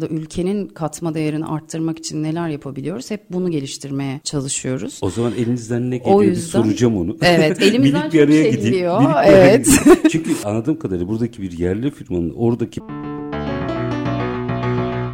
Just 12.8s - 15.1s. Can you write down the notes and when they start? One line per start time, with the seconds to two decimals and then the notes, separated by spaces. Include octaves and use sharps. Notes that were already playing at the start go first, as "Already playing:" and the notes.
Already playing: A3
12.89 D3
13.03 D3
13.18 D3
13.33 D2
13.47 B2 C#4
13.61 B1
13.69 E4
13.76 B2
13.91 B2 D4
14.05 B1 D4
14.20 B2 B3
14.34 B2
14.49 B1
14.63 B2
14.77 B1
14.92 B2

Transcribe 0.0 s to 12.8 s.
da ülkenin katma değerini arttırmak için neler yapabiliyoruz? Hep bunu geliştirmeye çalışıyoruz. O zaman elinizden ne geliyor? yüzden- bir soracağım onu. Evet, elimizden çok şey gideyim. geliyor. Araya Evet. Çünkü anladığım kadarıyla buradaki bir yerli firmanın oradaki